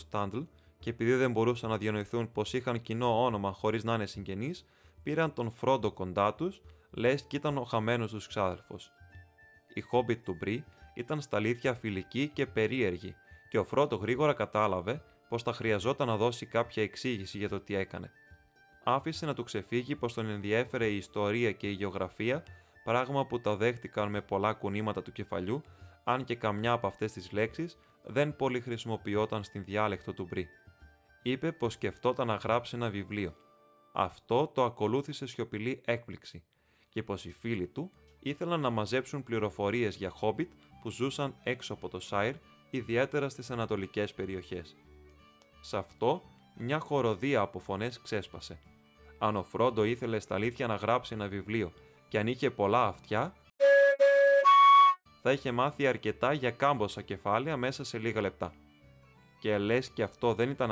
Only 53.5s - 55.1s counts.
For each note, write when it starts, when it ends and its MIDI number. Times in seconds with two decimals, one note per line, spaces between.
53.60 53.91 73
53.99 54.40 73
54.44 54.89 85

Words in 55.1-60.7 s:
θα είχε μάθει αρκετά για κάμποσα κεφάλαια μέσα σε λίγα λεπτά. Και λες και αυτό δεν ήταν